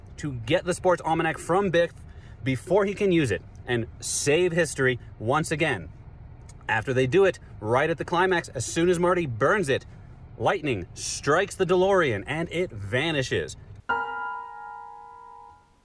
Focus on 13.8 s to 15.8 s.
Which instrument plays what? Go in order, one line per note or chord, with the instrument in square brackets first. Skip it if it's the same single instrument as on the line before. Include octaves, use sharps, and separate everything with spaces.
[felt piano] A#4 G#5 A#5 B5 F6